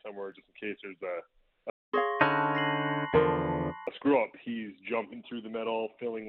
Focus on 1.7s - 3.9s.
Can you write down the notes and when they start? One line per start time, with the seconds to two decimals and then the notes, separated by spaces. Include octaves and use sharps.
1.93 G#4 C#5 F5 C6 C#6 A#6
2.21 D3 C#4 D#4 A5 B5 F#6
2.55 A#6 C7 F#7
3.14 E2 D3 F3 A#4